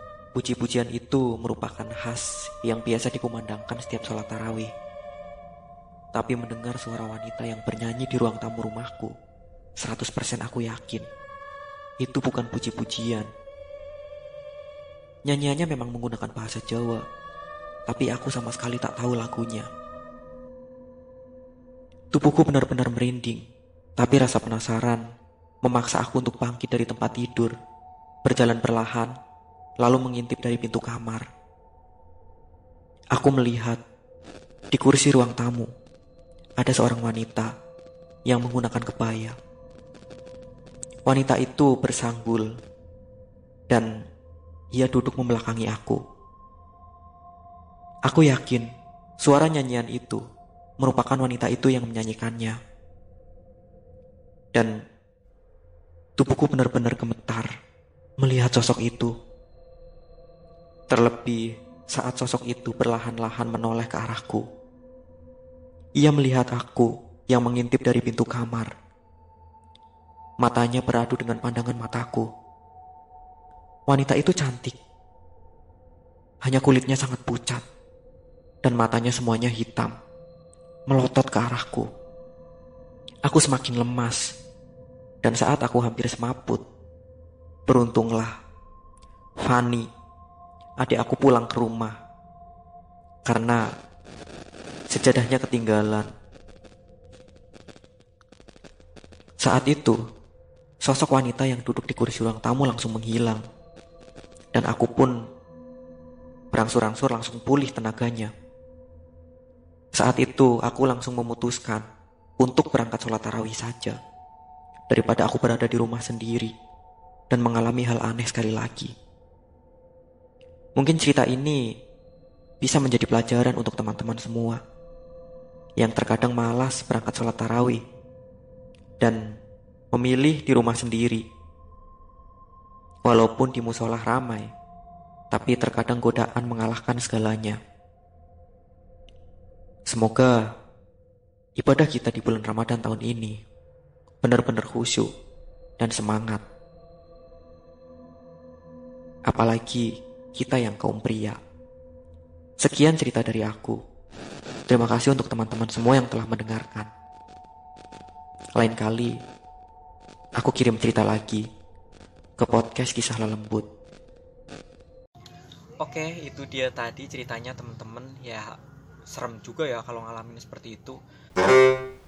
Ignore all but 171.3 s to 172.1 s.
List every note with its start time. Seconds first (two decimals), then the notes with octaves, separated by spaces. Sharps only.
171.36 F#2
171.41 G2
171.46 C3